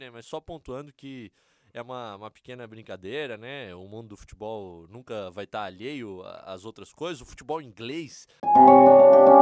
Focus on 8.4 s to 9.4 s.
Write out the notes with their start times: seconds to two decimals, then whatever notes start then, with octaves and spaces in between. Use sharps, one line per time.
8.43 G#5
8.55 C3
8.67 C#5
8.86 D4
8.99 F5
9.13 G4
9.26 C#4